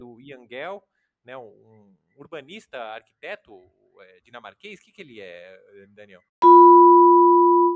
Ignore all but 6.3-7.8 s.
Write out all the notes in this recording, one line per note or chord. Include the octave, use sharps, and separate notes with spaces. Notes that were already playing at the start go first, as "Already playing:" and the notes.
F4 B5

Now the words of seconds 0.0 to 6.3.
né? Do Ian Gell, né? Um, urbanista, arquiteto é, dinamarquês. O que, que ele é, Daniel?